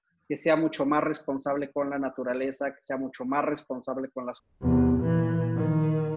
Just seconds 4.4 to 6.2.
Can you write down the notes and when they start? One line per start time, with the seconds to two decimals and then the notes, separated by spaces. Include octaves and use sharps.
4.62 E2 C3
5.00 A#2 E3
5.56 D#3